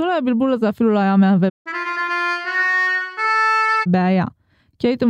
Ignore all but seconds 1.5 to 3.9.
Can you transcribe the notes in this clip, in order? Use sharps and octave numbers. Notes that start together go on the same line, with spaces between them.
E4
F4
F4
F4
F4
F#4
A4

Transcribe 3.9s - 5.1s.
בעיה. כי הייתם